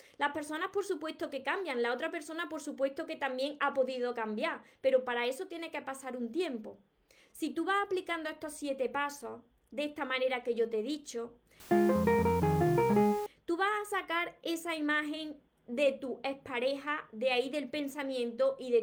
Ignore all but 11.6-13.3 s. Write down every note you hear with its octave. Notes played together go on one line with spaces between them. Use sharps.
G#3 F4
C5
F2
A#4
F2
A#4
D#3 G#4
F4
C2
A#4
G#3
G#4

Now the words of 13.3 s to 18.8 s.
tú vas a sacar esa imagen de tu expareja, de ahí del pensamiento y de